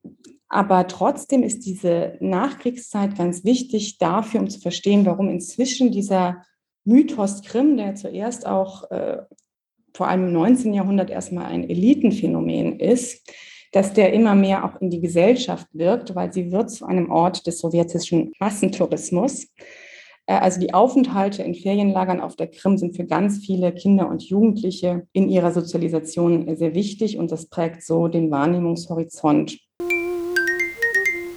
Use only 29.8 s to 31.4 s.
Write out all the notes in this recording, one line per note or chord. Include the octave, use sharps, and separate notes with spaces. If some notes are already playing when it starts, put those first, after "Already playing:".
Already playing: F4
D7
G6
A#6
C7
A#4
A#6
G4 A#6
G4 C7
F4